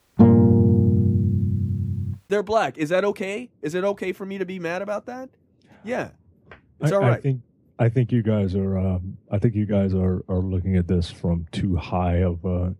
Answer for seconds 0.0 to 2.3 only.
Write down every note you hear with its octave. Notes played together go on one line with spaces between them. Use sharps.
F1 G2 A#2 A#3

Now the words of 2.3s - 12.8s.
They're black. Is that okay? Is it okay for me to be mad about that? Yeah. It's I, all I think I think you guys are. Um, I think you guys are are looking at this from too high of a